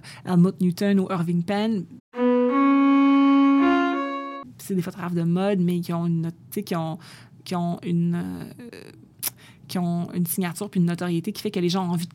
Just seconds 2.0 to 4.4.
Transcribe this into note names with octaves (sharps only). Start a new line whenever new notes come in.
B3
C#4
F4
C#5